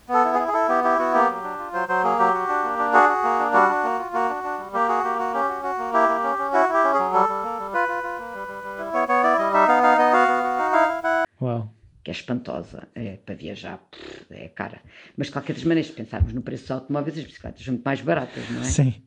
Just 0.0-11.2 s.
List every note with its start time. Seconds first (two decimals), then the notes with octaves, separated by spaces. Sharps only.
0.09 B3 A4
0.24 E4
0.34 G#4
0.39 E4
0.48 G#4
0.54 E4 A4
0.69 B3 G4
0.84 E4 G4
0.99 B3 F#4
1.14 A#3 G4
1.29 F#3
1.44 D4
1.59 F4
1.73 F#3 C5
1.88 F#3 C5
2.04 A#3 G#4
2.19 F#3 G4
2.34 F#4
2.49 D4
2.64 A#3
2.79 D4
2.94 F#4 G#4
3.09 F#4
3.24 A#3
3.39 D4
3.53 G3 F#4
3.69 D4
3.84 A#3
3.99 F4
4.13 A#3 F#4
4.29 D4
4.44 D4
4.58 G3
4.74 A#3 G4
4.88 F#4 G#4
5.04 A#3 G4
5.18 F#4
5.34 C#4 G4
5.49 F#4
5.63 F#4
5.79 A#3
5.93 E4 G4
6.09 A#3
6.23 C#4
6.38 C#4
6.53 E4 F#4
6.69 E4 G4
6.84 C#4
6.94 G#4
6.99 F#3
7.13 G3 A4
7.29 G3
7.43 A#3
7.59 G3
7.74 F4 B4
7.88 F4
8.03 F4
8.19 A#3
8.34 G3
8.48 G3
8.64 G3
8.78 E4
8.93 B3 C#5
9.08 B3 C#5
9.23 E4 D5
9.39 G3 D#5
9.53 D#4 E5
9.68 B3 F5
9.83 D#4 F5
9.98 B3 D#5
10.13 F#4 F5
10.28 B3
10.43 F#4
10.59 D#4
10.73 E4 F5
10.88 E4
11.03 E4 F#5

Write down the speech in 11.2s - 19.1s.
Uau. que é espantosa, é para viajar, é cara. Mas de qualquer das maneiras, se pensarmos no preço dos automóveis, as bicicletas são muito mais baratas, não é? Sim.